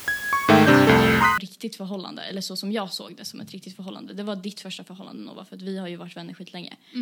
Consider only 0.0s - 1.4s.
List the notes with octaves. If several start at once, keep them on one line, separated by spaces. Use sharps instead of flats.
G#6
C#6
G#2 D#3 A3 E5 G5
G2 C3 D4 G6
C2 F2 A3 A4
A#5 C6 D#6 F#6 B6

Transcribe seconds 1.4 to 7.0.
riktigt förhållande, eller så som jag såg det som ett riktigt förhållande, det var ditt första förhållande Nova för att vi har ju varit vänner skitlänge.